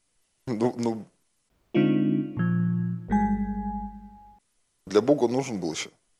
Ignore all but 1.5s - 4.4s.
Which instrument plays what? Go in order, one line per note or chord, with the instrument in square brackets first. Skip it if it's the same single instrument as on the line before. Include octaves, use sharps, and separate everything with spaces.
[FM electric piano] D3 G#3 C4 D4 D#4 F4
A#2 F3
G1 G3 G#3 G#5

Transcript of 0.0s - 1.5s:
Ну, ну,